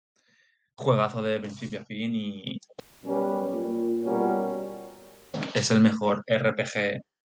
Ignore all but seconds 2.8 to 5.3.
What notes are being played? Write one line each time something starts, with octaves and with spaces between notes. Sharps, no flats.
F#2 B2 G3 C#4 G4 B4
A#2
B2 G3 C#4 F#4 A#4